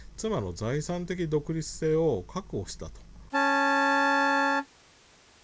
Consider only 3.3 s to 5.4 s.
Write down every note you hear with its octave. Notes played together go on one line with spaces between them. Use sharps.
C#4 A5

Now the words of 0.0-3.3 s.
妻の財産的独立性を確保したと